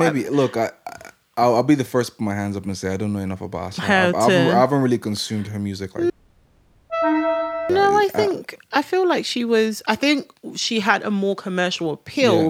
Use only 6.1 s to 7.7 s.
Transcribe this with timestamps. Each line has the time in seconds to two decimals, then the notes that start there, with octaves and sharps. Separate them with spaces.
6.92 E5
7.03 D#4
7.14 E5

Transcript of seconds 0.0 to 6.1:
maybe look i I- I'll, I'll be the first to put my hands up and say I don't know enough about her. Her I haven't. I haven't really consumed her music like that.